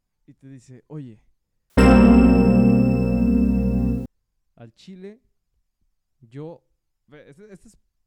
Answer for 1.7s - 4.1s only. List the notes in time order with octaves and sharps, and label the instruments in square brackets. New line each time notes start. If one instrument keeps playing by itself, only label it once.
[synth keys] B1 G3 A#3 C4 E7